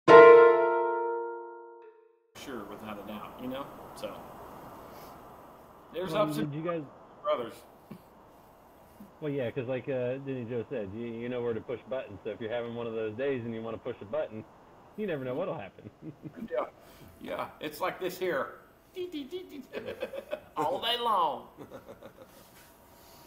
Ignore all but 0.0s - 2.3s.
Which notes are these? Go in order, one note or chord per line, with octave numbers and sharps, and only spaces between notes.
F4 A4 A#4 E5 A5